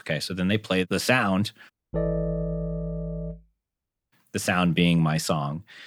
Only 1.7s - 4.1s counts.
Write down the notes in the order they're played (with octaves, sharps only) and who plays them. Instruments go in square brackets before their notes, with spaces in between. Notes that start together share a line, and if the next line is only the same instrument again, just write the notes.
[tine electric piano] G#1 E3 A4 D5 D#5